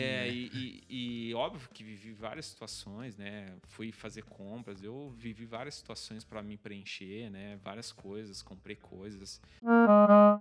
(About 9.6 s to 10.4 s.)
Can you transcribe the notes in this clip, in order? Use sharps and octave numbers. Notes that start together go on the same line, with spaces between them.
A#3
G#3
G#3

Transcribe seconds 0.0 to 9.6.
É, né? e, e, e, óbvio que vivi várias situações, né? Fui fazer compras, eu vivi várias situações para me preencher, né? Várias coisas, comprei coisas